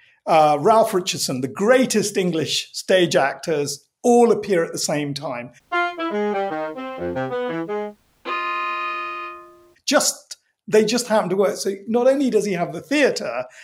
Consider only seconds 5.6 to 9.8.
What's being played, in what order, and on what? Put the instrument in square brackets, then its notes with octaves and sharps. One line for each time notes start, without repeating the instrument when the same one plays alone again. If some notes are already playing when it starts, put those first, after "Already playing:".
[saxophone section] F4
E4
G#3
G3
D#3
C4
F2
C3
B3
E3
G#3
[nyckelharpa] F4 D#5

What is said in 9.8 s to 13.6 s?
Just they just happen to work. So not only does he have the theatre,